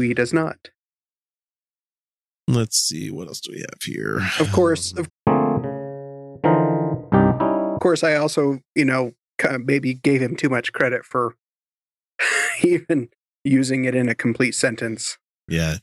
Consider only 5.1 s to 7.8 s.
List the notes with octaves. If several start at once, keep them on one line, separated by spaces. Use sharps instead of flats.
D3 F3 A3 A#3 C4 G#4
C#3
D3 E3 F3 D#4 A#4 C5
C2 G2 C#4 D#4 G4 D5
G3 C#4 D#4 E4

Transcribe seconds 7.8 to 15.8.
course, I also, you know, kind of maybe gave him too much credit for even using it in a complete sentence. Yeah,